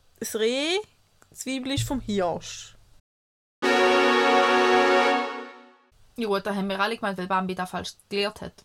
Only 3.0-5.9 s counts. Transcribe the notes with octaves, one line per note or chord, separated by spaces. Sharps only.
B3 C#4 F#4 A4 A#4 C#5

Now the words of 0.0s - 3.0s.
das Reh, Weibli ist vom Hirsch.